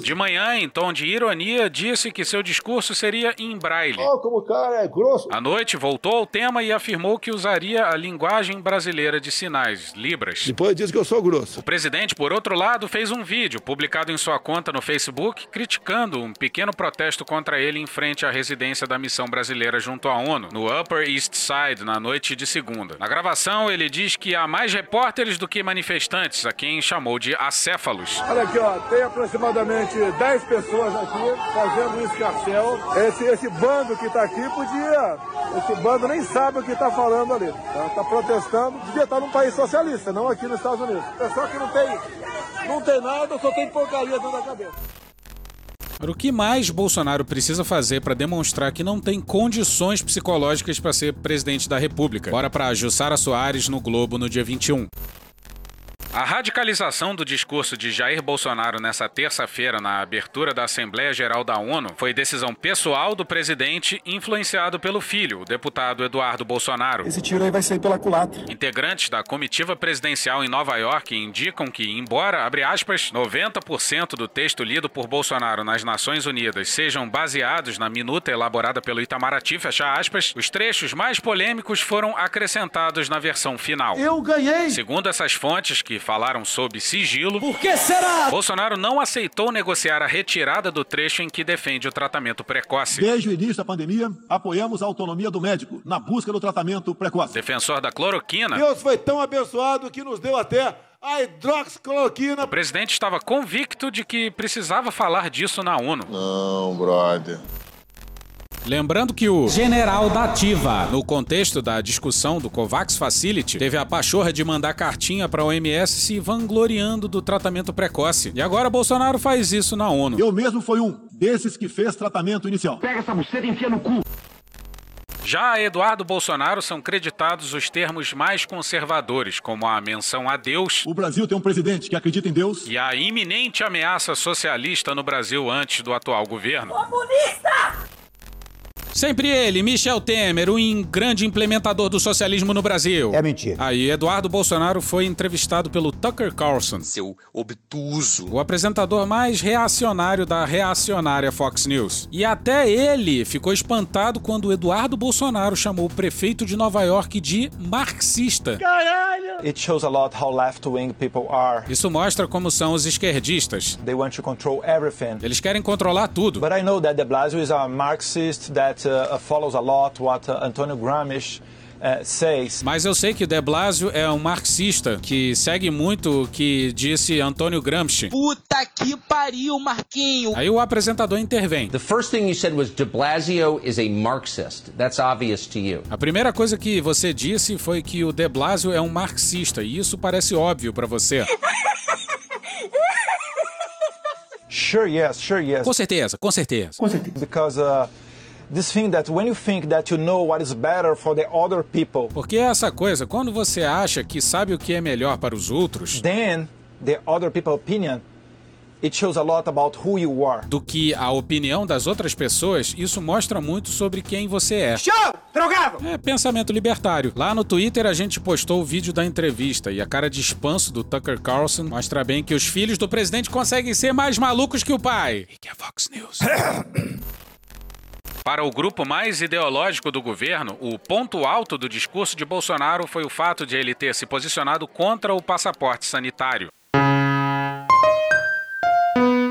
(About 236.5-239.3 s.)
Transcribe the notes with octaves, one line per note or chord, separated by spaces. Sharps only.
C#3
C6
D#5
G6
F5
B3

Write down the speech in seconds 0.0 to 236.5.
De manhã, em tom de ironia, disse que seu discurso seria em braille. Oh, como o cara é grosso. À noite, voltou ao tema e afirmou que usaria a linguagem brasileira de sinais, Libras. Depois disse que eu sou grosso. O presidente, por outro lado, fez um vídeo publicado em sua conta no Facebook criticando um pequeno protesto contra ele em frente à residência da missão brasileira junto à ONU, no Upper East Side, na noite de segunda. Na gravação, ele diz que há mais repórteres do que manifestantes, a quem chamou de acéfalos. Olha aqui, ó, tem aproximadamente 10 pessoas aqui fazendo um Esse, esse bando que tá aqui podia. Esse bando nem sabe o que tá falando ali. Tá, tá protestando. Devia estar num país socialista, não aqui nos Estados Unidos. Pessoal que não tem, não tem nada, só tem porcaria dentro da cabeça. O que mais Bolsonaro precisa fazer para demonstrar que não tem condições psicológicas para ser presidente da República? Bora para Jussara Soares no Globo no dia 21. A radicalização do discurso de Jair Bolsonaro nessa terça-feira na abertura da Assembleia Geral da ONU foi decisão pessoal do presidente, influenciado pelo filho, o deputado Eduardo Bolsonaro. Esse tiro aí vai sair pela culatra. Integrantes da comitiva presidencial em Nova York indicam que, embora, abre aspas, 90% do texto lido por Bolsonaro nas Nações Unidas sejam baseados na minuta elaborada pelo Itamaraty, fecha aspas, os trechos mais polêmicos foram acrescentados na versão final. Eu ganhei! Segundo essas fontes que falaram sob sigilo. Por que será? Bolsonaro não aceitou negociar a retirada do trecho em que defende o tratamento precoce. Desde o início da pandemia, apoiamos a autonomia do médico na busca do tratamento precoce. Defensor da cloroquina. Deus foi tão abençoado que nos deu até a hidroxicloroquina. O presidente estava convicto de que precisava falar disso na ONU. Não, brother. Lembrando que o general da Ativa, no contexto da discussão do COVAX Facility, teve a pachorra de mandar cartinha para a OMS se vangloriando do tratamento precoce. E agora Bolsonaro faz isso na ONU. Eu mesmo fui um desses que fez tratamento inicial. Pega essa buceta e enfia no cu. Já a Eduardo Bolsonaro são creditados os termos mais conservadores, como a menção a Deus. O Brasil tem um presidente que acredita em Deus. E a iminente ameaça socialista no Brasil antes do atual governo. Comunista! Sempre ele, Michel Temer, o um grande implementador do socialismo no Brasil. É mentira. Aí, Eduardo Bolsonaro foi entrevistado pelo Tucker Carlson. Seu obtuso. O apresentador mais reacionário da reacionária Fox News. E até ele ficou espantado quando Eduardo Bolsonaro chamou o prefeito de Nova York de marxista. Caralho! It shows a lot how left-wing people are. Isso mostra como são os esquerdistas. They want to control everything. Eles querem controlar tudo. But I know that de Blasio is a Marxist that uh, follows a lot what uh, Antonio Gramsci uh, says. Mas eu sei que De Blasio é um marxista que segue muito o que disse Antônio Gramsci. Puta que pariu, Marquinho! Aí o apresentador intervém. The first thing you said was De Blasio is a Marxist. That's obvious to you. A primeira coisa que você disse foi que o De Blasio é um marxista e isso parece óbvio para você. Sure, yes, sure, yes. Com certeza, com certeza. Com certeza. Because uh, this thing that when you think that you know what is better for the other people. Porque essa coisa, quando você acha que sabe o que é melhor para os outros, then the other people opinion It shows a lot about who you are. Do que a opinião das outras pessoas, isso mostra muito sobre quem você é. Show! Drogado! É pensamento libertário. Lá no Twitter a gente postou o vídeo da entrevista e a cara de espanso do Tucker Carlson mostra bem que os filhos do presidente conseguem ser mais malucos que o pai. E que é Fox News. Para o grupo mais ideológico do governo, o ponto alto do discurso de Bolsonaro foi o fato de ele ter se posicionado contra o passaporte sanitário.